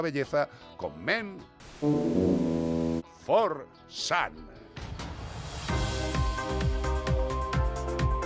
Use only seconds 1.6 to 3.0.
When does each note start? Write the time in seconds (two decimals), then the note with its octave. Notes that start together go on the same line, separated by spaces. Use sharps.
1.82 D3
1.93 E2
2.03 E2
2.15 F#2
2.25 E2